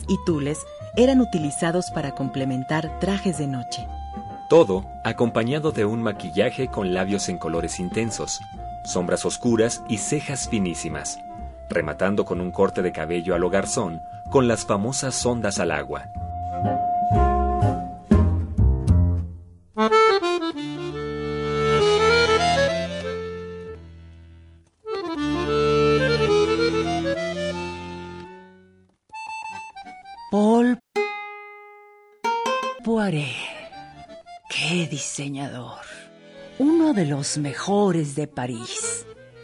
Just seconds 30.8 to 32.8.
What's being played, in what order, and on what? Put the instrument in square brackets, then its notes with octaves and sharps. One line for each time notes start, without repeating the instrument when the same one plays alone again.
[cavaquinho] G#4
A#4
C5
C5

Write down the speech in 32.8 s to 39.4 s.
Poiret. ¡Qué diseñador! Uno de los mejores de París.